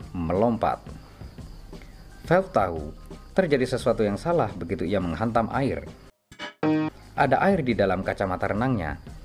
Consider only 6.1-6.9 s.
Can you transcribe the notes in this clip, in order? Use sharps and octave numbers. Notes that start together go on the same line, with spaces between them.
D#3